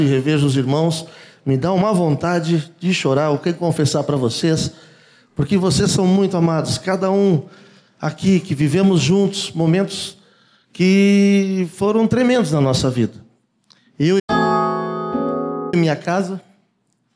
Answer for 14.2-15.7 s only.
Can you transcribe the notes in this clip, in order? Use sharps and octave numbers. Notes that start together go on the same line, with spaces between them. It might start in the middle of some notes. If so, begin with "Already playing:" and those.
E3 A3 C4 F#4 G#4
A#3 B3 C#4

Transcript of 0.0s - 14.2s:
e revejo os irmãos, me dá uma vontade de chorar. Eu quero confessar para vocês, porque vocês são muito amados. Cada um aqui que vivemos juntos momentos que foram tremendos na nossa vida. Eu